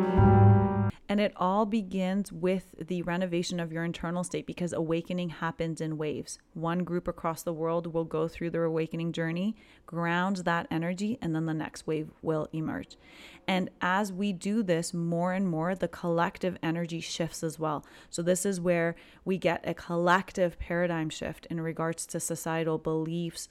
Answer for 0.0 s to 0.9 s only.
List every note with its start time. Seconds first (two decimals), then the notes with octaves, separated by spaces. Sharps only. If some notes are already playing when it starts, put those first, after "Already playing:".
Already playing: F#3 G3
0.17 G#2 G3